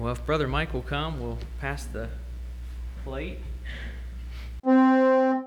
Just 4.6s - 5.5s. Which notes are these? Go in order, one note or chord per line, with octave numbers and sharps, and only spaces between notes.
C4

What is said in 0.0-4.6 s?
Well, if Brother Mike will come, we'll pass the plate.